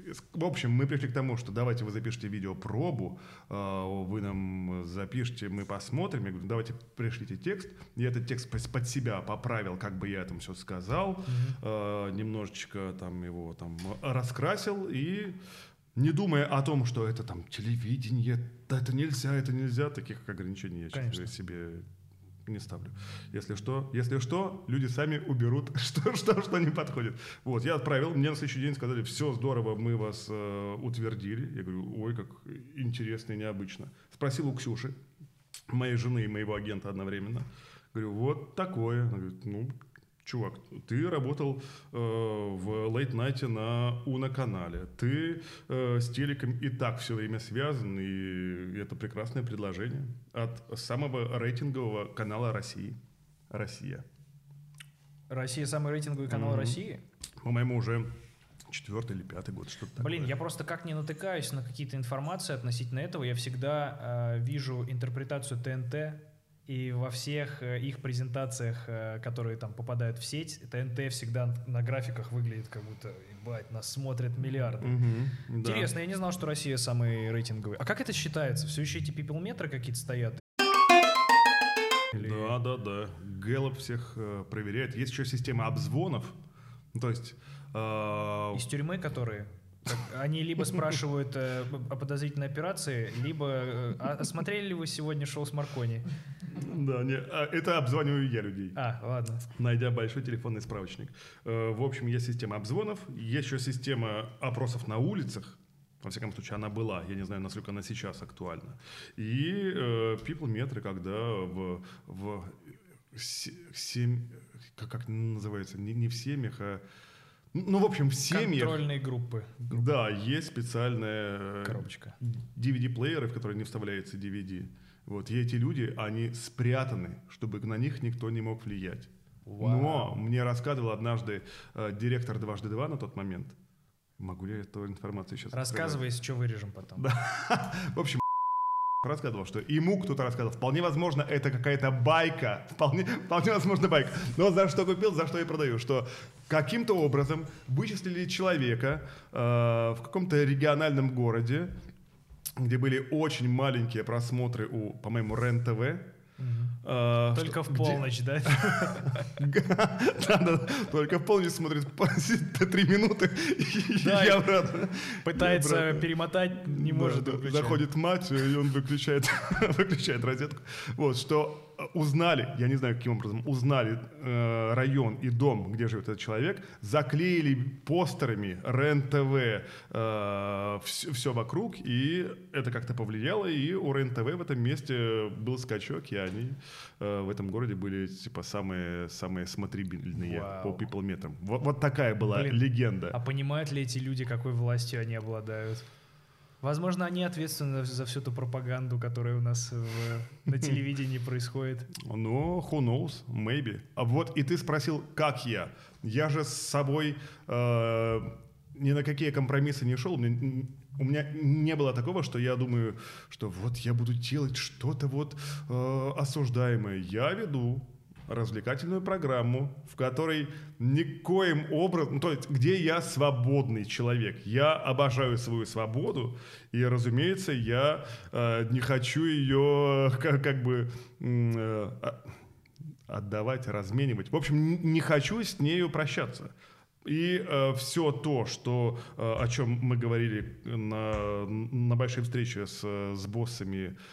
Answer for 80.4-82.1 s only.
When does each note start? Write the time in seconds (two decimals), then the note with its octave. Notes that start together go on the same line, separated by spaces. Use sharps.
80.59 G4
80.74 C#6
80.89 F4
81.03 E5
81.15 C6
81.29 A#5
81.46 G#5
81.61 G#5
81.76 A4
81.91 C5